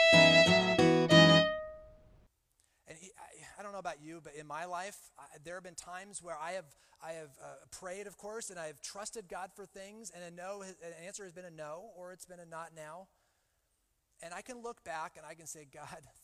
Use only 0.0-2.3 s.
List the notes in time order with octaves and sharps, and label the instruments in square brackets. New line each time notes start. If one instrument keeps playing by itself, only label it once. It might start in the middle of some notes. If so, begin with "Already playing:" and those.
Already playing: [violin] E5
[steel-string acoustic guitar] F#2 E3 B3 D#4 G#4
A2 F#3 B3
E3 B3 F#4
[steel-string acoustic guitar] F#2 E3 G#3 D#4 G#4 [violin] D#5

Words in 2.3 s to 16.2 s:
And he, I, I, don't know about you, but in my life, I, there have been times where I have, I have uh, prayed, of course, and I have trusted God for things, and a no, an answer has been a no, or it's been a not now. And I can look back and I can say, God,